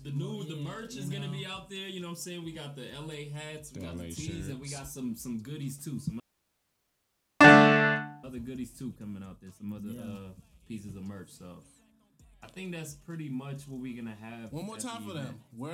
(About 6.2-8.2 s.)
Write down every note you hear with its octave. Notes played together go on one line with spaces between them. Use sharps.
D3 A3 D4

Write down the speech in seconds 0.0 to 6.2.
the new the Yeah, merch is you gonna be out there. You know what I'm saying? We got the LA hats, we The got LA the tees, and we got some some goodies too. Some